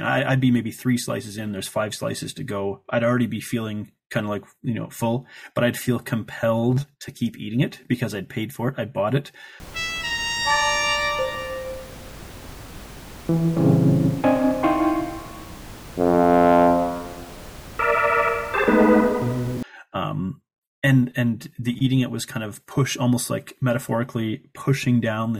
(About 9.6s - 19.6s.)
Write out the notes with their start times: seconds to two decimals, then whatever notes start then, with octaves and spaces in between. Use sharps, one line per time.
9.75 E5
10.04 A#5
10.47 D5 A5 A6
11.19 C5
13.29 E3
13.57 A#2 C#3 E3 G3 C4 C#4
14.24 C4 D4 D#5 G#5
14.63 D#4 E4 F5 G5 C6 C#6
15.98 F2
17.79 A#4 D5 E5
18.54 G4 G#4 C5 A5
18.68 G#3 A3 B3 D#4 B4
19.22 B2